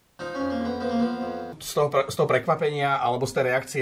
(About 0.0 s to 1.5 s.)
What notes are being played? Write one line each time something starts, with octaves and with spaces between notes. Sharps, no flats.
F3 D#4
F2 C#4
A#3
F2
B3
F3 B3
A#3
F3 B3
F2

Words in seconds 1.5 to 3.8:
z, toho, z toho prekvapenia alebo z tej reakcie